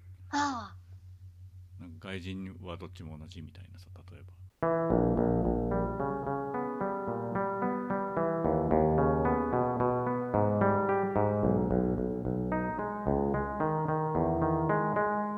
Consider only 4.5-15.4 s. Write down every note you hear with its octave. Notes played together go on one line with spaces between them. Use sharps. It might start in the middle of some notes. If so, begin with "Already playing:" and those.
E3
A#1
A#1
A#1
G3
C#3
C#3
B3
G3
A#2
G3
B3
G3
E3
D#2
D#2
C#3
B3
B2
B2
B3
G#2
G3
G4
G#2
B1
B1
B1
B1
D#4
G#3
C#2
G#3
D#3
D#3
E2
D#3
G#3
G#3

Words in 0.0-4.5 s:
あなんか外人はどっちも同じみたいなさ例えば。